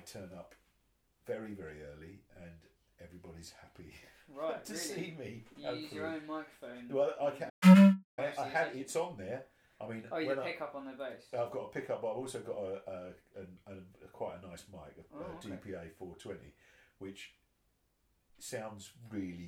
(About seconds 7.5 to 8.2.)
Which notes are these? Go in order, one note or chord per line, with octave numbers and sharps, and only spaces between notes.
F#3
G3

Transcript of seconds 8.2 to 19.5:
I, I had it's on there. I mean, Oh, you I- pick up on the bass. I've got a pickup, but I've also got a, a, a, a, quite a nice mic, a, Oh, a okay. DPA 420, which sounds really